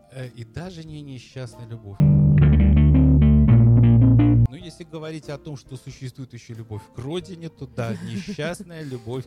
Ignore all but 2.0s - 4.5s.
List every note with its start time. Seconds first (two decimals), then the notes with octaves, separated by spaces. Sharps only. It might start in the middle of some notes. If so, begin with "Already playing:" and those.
Already playing: E1 D2 D3 G3
2.41 D2 D3 F3
2.52 A3
2.60 G3
2.76 A3
2.94 C4
3.21 A3
3.48 A#1 A#2 A3
3.77 C4
3.83 A#3
4.02 C4
4.19 D4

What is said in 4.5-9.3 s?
Но если говорить о том, что существует еще любовь к родине, то да, несчастная любовь